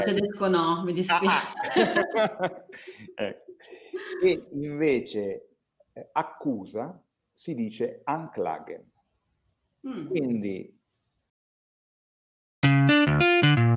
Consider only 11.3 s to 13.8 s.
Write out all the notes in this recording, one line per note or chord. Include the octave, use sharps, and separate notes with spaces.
C#3
D4
D2
F4
D3
A#2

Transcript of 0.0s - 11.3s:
tedesco no, mi dispiace. ecco. E invece eh, accusa si dice anklagen. Mm. Quindi